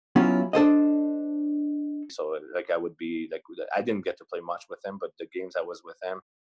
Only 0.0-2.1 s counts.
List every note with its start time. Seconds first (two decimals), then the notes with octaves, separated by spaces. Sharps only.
0.16 F#3 B3 C#4 E4 F4
0.53 D4 A4 C5 D#5